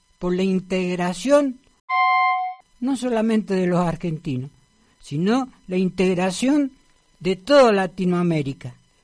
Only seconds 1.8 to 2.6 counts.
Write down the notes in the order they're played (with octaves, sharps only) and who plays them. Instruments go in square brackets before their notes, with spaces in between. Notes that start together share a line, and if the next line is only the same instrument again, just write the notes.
[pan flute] F#5 [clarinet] C6